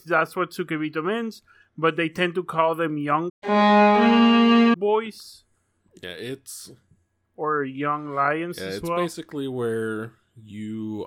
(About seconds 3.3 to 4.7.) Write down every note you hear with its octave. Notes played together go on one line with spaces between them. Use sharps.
G#3
A#3